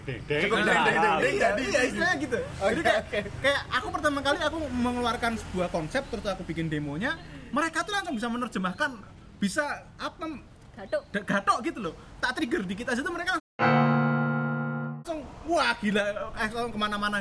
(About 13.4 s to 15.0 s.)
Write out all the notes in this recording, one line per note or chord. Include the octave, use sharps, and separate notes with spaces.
D2 A#2 E4 F#5 G5 D#6